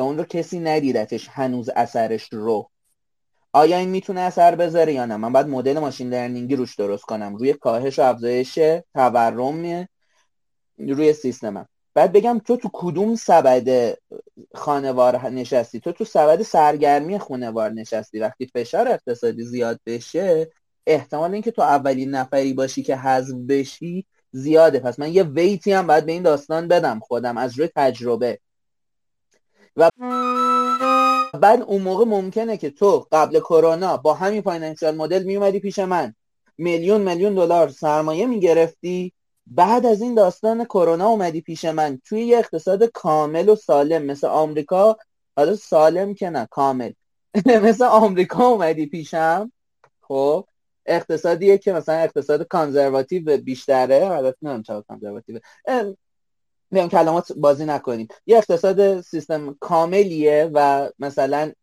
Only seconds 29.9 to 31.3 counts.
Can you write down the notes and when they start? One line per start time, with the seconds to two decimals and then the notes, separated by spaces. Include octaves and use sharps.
29.99 B3
30.11 E6
30.23 D#6
30.35 E6
30.79 C4 E6
30.83 D#6